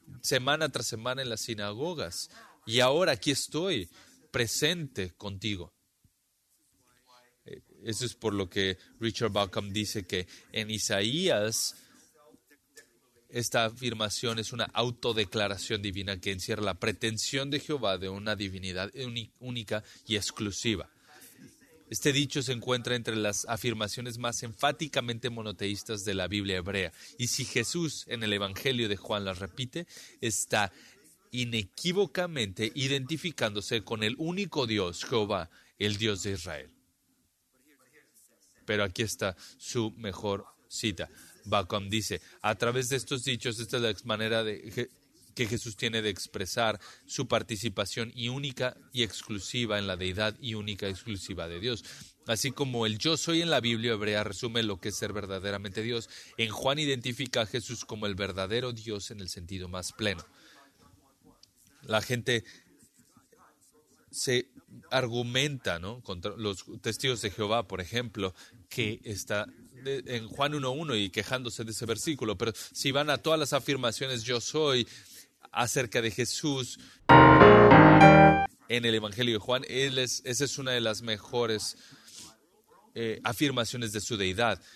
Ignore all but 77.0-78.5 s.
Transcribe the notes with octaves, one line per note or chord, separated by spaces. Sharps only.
F1 D#2 D#3 A#5
A#1 A#2 G#3
G#1 G2 D#3
D#2 D#3 G3 G5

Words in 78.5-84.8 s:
en el Evangelio de Juan, él es, esa es una de las mejores eh, afirmaciones de su deidad.